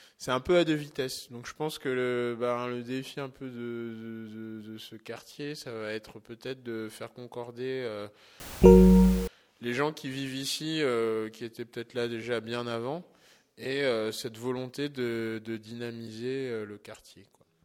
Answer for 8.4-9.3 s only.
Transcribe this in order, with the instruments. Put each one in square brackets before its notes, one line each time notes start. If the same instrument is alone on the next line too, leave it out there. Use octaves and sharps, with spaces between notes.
[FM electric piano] A1 F#3 A#4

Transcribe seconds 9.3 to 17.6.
les gens qui vivent ici, euh, qui étaient peut-être là déjà bien avant, et euh, cette volonté de, dynamiser euh, le quartier.